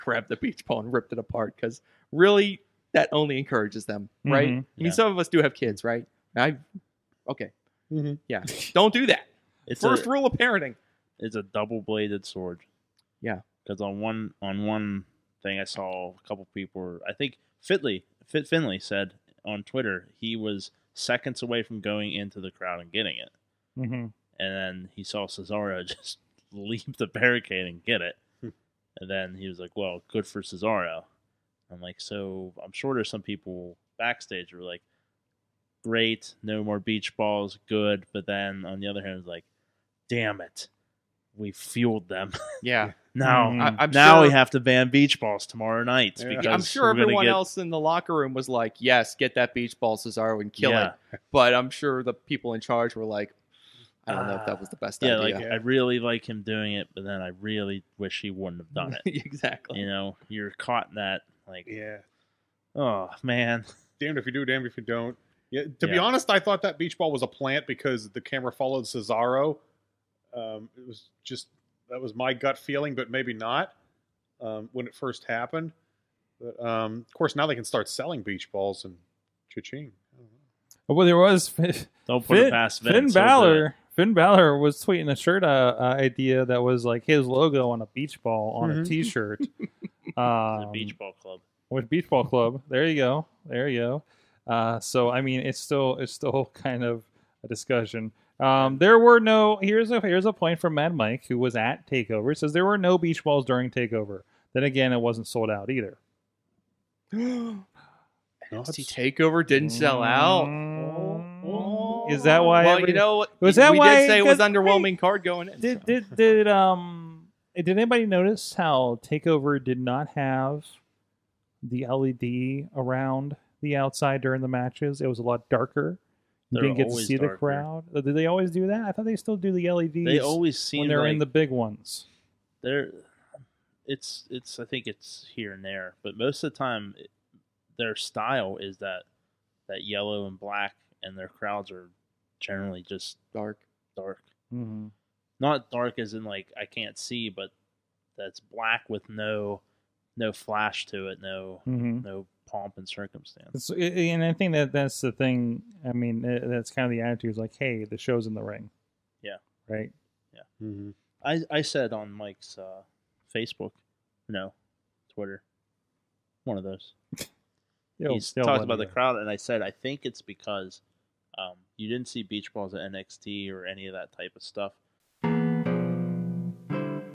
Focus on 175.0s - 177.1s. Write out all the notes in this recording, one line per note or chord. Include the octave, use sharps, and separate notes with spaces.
E3 A#3 B3 G#4 A5 A#5
B1 F3 B3 G#4 C5 D5
D3 G3 E4 C5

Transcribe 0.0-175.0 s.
grabbed the beach ball and ripped it apart because really that only encourages them, right? Mhm. I mean, Yeah. some of us do have kids, right? I, okay, Mhm. yeah, don't do that. It's First a, rule of parenting. it's a double bladed sword. Yeah. Because on one on one thing I saw a couple people I think Fitley Fit Finley said on Twitter he was seconds away from going into the crowd and getting it. Mhm. And then he saw Cesaro just leap the barricade and get it. And then he was like, Well, good for Cesaro. I'm like, so I'm sure there's some people backstage who are like, Great, no more beach balls, good. But then on the other hand, it's like, damn it. We fueled them. Yeah, Now, Mhm. I, I'm now sure, we have to ban beach balls tomorrow night Yeah. because I'm sure everyone get- else in the locker room was like, "Yes, get that beach ball, Cesaro, and kill yeah, it." But I'm sure the people in charge were like, "I don't know if that was the best yeah, idea." like Yeah. I really like him doing it, but then I really wish he wouldn't have done it. exactly. you know, you're caught in that like, Yeah. oh man, Damned if you do, damned if you don't. Yeah. To be Yeah. honest, I thought that beach ball was a plant because the camera followed Cesaro. Um, it was just that was my gut feeling, but maybe not um, when it first happened. But um, of course, now they can start selling beach balls and cha-ching. I don't know. Well, there was Finn, don't put it past Vince. Finn he'll. Balor. Finn Balor was tweeting a shirt uh, uh, idea that was like his logo on a beach ball on a Mhm. T-shirt. The um, beach ball club. with Beach Ball Club. There you go. There you go. Uh, so I mean, it's still it's still kind of a discussion. Um, there were no here's a here's a point from Mad Mike who was at Takeover. It says there were no beach balls during Takeover. Then again, it wasn't sold out either. NXT Takeover didn't sell out. Mm. Is that why? Well, everybody- you know what? Was that we why- did say it was 'cause- underwhelming card going in. did so. did did um did anybody notice how Takeover did not have the LED around the outside during the matches. It was a lot darker. You They're didn't get to always see the crowd. Uh, Did they always do that? I thought they still do the LEDs They always seem when they're like in the big ones. they're it's it's I think it's here and there, but most of the time it, their style is that that yellow and black, and their crowds are generally just Dark. dark. Mm-hmm. Not dark as in like I can't see, but that's black with no no flash to it, no Mm-hmm. no pomp and circumstance. It's, and I think that that's the thing. I mean, uh, that's kind of the attitude. Is like, hey, the show's in the ring. Yeah. Right. Mhm. I I said on Mike's uh, Facebook, no, Twitter, one of those. They'll- He's talked about the crowd, and I said I think it's because um, you didn't see beach balls at NXT or any of that type of stuff.